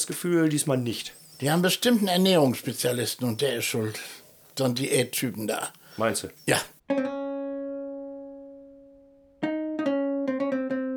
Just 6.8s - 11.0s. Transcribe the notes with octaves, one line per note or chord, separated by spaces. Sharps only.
C#4
C4
C#4
D#4
D#4
C#4
C4
C#4
C4
C4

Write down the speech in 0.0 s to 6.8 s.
Gefühl diesmal nicht. Die haben bestimmt einen Ernährungsspezialisten und der ist schuld. So ein Diättypen da. Meinst du? Ja.